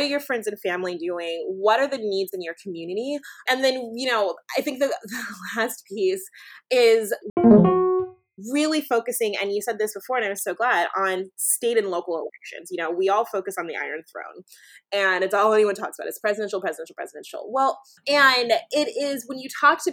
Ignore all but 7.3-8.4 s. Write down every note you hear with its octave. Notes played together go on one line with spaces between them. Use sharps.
F4
A#3
G#3
F3
F#4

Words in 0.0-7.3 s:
are your friends and family doing? What are the needs in your community? And then you know i think the, the, last piece is